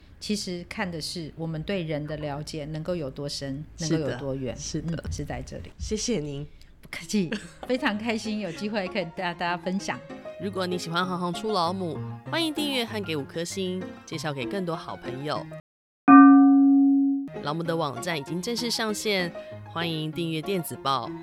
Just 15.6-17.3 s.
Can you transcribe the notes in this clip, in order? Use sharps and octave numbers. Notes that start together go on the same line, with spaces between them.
C#4